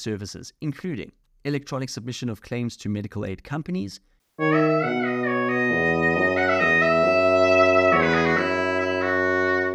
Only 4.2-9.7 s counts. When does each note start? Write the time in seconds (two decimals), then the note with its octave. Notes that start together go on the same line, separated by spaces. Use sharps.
4.39 D#3 C#5
4.54 E5
4.69 E5
4.83 B2 F#5
5.05 D#5
5.28 C#5
5.49 D#5
5.72 E2
6.16 F#2
6.37 F#5
6.49 E5
6.60 E2 D#5
6.82 E5
7.03 F#2
7.92 E2 C#5
8.03 B4
8.14 G#4
8.26 F#4
8.36 F#2 E4
8.80 E4
9.02 F#4